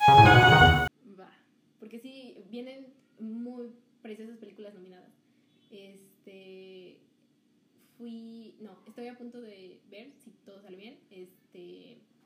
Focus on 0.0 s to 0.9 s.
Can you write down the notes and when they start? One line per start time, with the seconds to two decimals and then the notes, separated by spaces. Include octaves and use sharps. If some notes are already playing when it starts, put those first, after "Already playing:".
Already playing: G#5
0.08 C#3
0.18 A2
0.25 G#2 F#5
0.34 B2
0.43 C#3
0.52 D#3
0.61 E2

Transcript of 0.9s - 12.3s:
Va. Porque sí, vienen muy preciosas películas nominadas. Este. Fui. No, estoy a punto de ver, si todo sale bien, este.